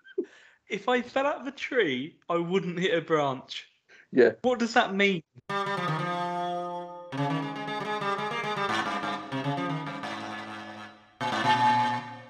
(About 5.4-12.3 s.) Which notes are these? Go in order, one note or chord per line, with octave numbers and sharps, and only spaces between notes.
G3
G3
F3
D#3
F3
C3
C#3
D#3
G#3
G#3
G#3
G3
G#3
G3
G#3
A#3
G#3
G3
G#2
G2
G2
C3
C#3
F3
D#3
G2
G#2
A#2
G#2
A#2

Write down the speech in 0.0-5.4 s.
If I fell out of a tree, I wouldn't hit a branch. Yeah. What does that mean?